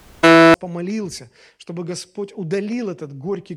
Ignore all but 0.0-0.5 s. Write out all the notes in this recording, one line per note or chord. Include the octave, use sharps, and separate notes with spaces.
E3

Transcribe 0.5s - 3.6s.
помолился, чтобы Господь удалил этот горький